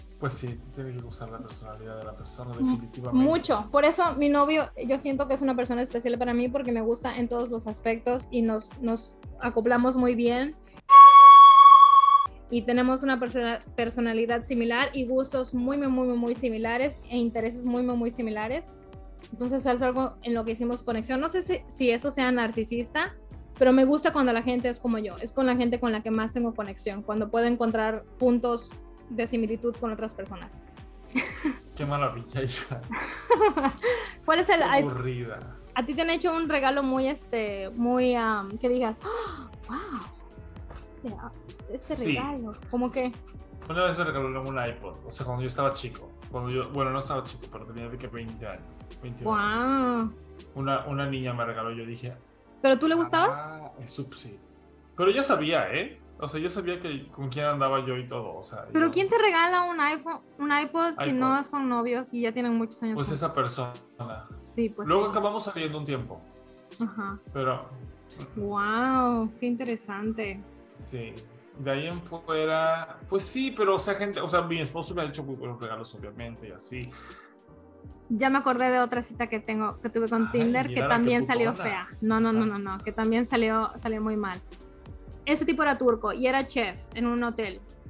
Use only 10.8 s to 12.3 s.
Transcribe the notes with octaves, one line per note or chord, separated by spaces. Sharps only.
C#6